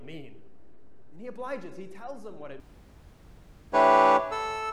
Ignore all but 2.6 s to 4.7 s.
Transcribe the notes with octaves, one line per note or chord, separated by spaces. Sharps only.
E3 A3 D4 G4 B4 C#5
A4 E6